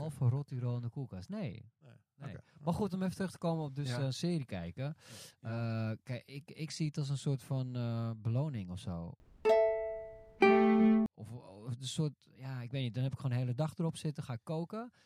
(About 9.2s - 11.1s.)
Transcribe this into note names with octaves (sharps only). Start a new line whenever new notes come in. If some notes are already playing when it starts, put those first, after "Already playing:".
A4 E5
A3 G4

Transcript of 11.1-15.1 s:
Of, of een soort, ja, ik weet niet. Dan heb ik gewoon de hele dag erop zitten. Ga ik koken.